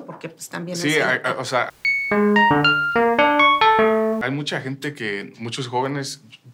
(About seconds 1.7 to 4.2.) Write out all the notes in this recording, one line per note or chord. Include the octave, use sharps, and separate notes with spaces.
C#7
G#3
A#5
D3
F6
A#3
D4
C#6
A4
A3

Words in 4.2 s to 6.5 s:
hay mucha gente que, muchos jóvenes,